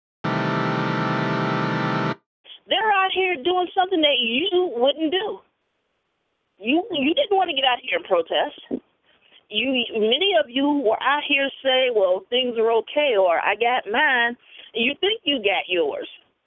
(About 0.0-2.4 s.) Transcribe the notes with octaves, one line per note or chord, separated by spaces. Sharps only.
C3 D#3 E3 G3 A3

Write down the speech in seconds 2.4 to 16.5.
they're out here doing something that you wouldn't do. You you didn't want to get out here and protest. You many of you were out here say, "Well, things are okay," or "I got mine." You think you got yours.